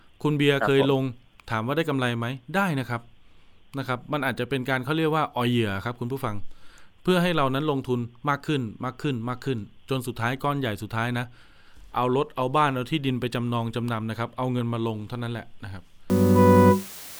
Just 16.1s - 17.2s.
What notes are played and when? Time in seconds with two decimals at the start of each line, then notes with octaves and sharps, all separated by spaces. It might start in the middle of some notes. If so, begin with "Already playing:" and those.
Already playing: G2 F#3 B3
16.35 B4